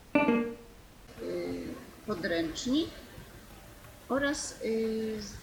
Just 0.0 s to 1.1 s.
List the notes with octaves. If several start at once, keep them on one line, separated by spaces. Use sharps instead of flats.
D4
A#3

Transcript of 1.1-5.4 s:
y, podręcznik oraz y,